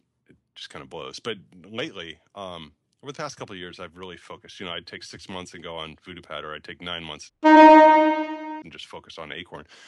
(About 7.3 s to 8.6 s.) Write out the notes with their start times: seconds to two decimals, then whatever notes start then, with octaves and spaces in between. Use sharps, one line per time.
7.45 D#4
7.56 D#4
7.69 D#4